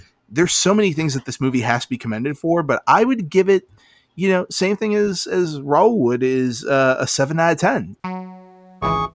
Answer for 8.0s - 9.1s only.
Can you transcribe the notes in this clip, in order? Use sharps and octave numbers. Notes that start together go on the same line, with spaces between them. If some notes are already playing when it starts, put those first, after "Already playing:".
F#3
G#1 C#2 E3 G#4 C#6